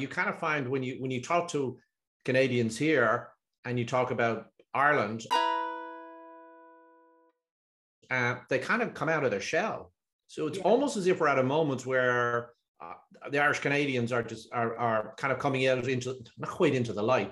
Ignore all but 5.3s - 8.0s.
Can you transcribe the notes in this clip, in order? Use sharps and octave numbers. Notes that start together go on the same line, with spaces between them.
E4 B4 A#5 B5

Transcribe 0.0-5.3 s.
You kind of find when you when you talk to Canadians here and you talk about Ireland,